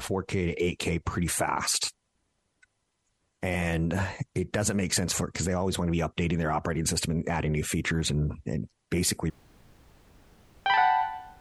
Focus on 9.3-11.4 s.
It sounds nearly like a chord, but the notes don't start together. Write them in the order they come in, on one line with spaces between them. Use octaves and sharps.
G5 B5 A5 F#5